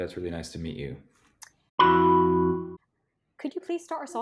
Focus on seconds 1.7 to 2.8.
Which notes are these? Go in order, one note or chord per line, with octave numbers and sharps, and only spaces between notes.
F2 E4 F#4 B5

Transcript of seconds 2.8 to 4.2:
Could you please start us mm.